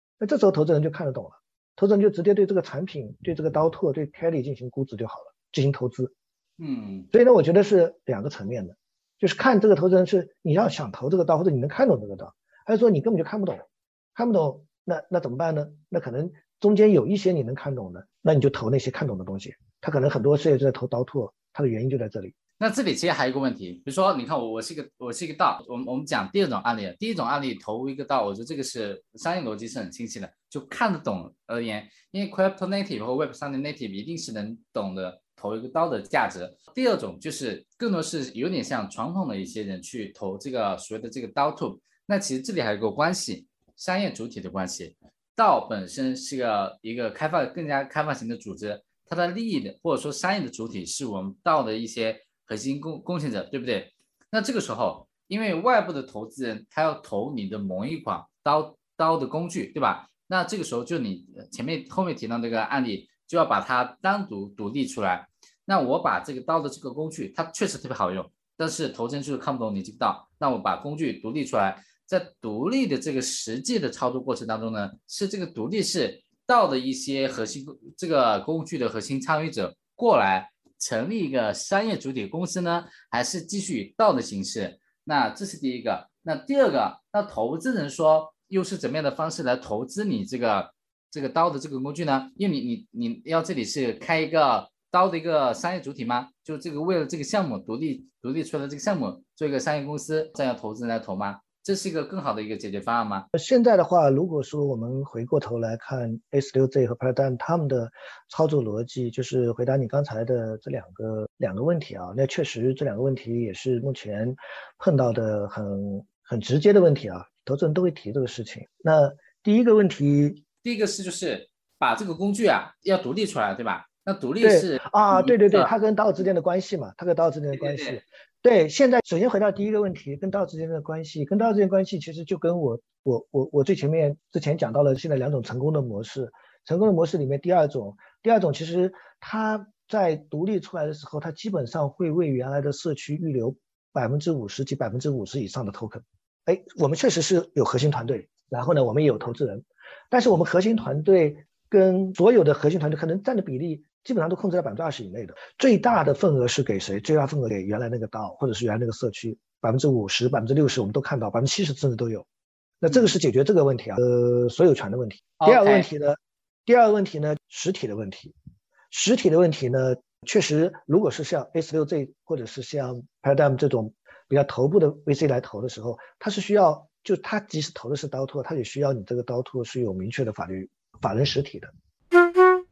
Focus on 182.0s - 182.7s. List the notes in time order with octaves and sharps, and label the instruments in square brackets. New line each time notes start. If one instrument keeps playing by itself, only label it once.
[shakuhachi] F4
F#4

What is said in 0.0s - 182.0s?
那这时候投资人就看得懂了，投资人就直接对这个产品、对这个刀拓、对凯利进行估值就好了，进行投资。嗯，所以呢，我觉得是两个层面的，就是看这个投资人是你要想投这个刀，或者你能看懂这个刀，还是说你根本就看不懂，看不懂，那那怎么办呢？那可能中间有一些你能看懂的，那你就投那些看懂的东西。他可能很多事业就在投刀拓，他的原因就在这里。那这里其实还有一个问题，比如说，你看我我是一个我是一个道，我们我们讲第二种案例，第一种案例投一个道，我觉得这个是商业逻辑是很清晰的，就看得懂而言，因为 crypto native 和 web 三的 native 一定是能懂得投一个刀的价值。第二种就是更多是有点像传统的一些人去投这个所谓的这个刀 to，那其实这里还有个关系，商业主体的关系，道本身是个一个开放更加开放型的组织，它的利益的或者说商业的主体是我们道的一些。核心贡贡献者，对不对？那这个时候，因为外部的投资人他要投你的某一款刀刀的工具，对吧？那这个时候就你前面后面提到那个案例，就要把它单独独立出来。那我把这个刀的这个工具，它确实特别好用，但是投资人就是看不懂你这个刀。那我把工具独立出来，在独立的这个实际的操作过程当中呢，是这个独立是道的一些核心这个工具的核心参与者过来。成立一个商业主体公司呢，还是继续以道的形式？那这是第一个。那第二个，那投资人说又是怎么样的方式来投资你这个这个刀的这个工具呢？因为你你你要这里是开一个刀的一个商业主体吗？就这个为了这个项目独立独立出来这个项目做一个商业公司，这样投资人来投吗？这是一个更好的一个解决方案吗？现在的话，如果说我们回过头来看 S6Z 和 Paradigm 他们的 操作逻辑，就是回答你刚才的这两个两个问题啊，那确实这两个问题也是目前碰到的很很直接的问题啊，投资人都会提这个事情。那第一个问题，第一个是就是把这个工具啊要独立出来，对吧？那独立是啊，对对对，它跟道之间的关系嘛，它跟道之间的关系。对，现在首先回到第一个问题，跟道之间的关系，跟道之间关系其实就跟我我我我最前面之前讲到了现在两种成功的模式，成功的模式里面第二种，第二种其实它在独立出来的时候，它基本上会为原来的社区预留 百分之五十及百分之五十以上的 token。哎，我们确实是有核心团队，然后呢，我们也有投资人，但是我们核心团队跟所有的核心团队可能占的比例。基本上都控制在百分之二十以内的，最大的份额是给谁？最大份额给原来那个道，或者是原来那个社区，百分之五十、百分之六十，我们都看到，百分之七十甚至都有。那这个是解决这个问题啊，呃，所有权的问题。第二个问题呢？第二个问题呢？实体的问题。实体的问题呢？确实，如果是像 S 六 Z 或者是像 Paradigm 这种 比较头部的 VC 来投的时候，它是需要，就它即使投的是刀拓，它也需要你这个刀拓是有明确的法律法人实体的。